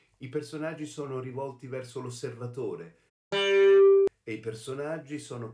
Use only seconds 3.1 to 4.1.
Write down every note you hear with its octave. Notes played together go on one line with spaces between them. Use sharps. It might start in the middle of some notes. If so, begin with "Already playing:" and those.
G3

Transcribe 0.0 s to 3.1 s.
i personaggi sono rivolti verso l'osservatore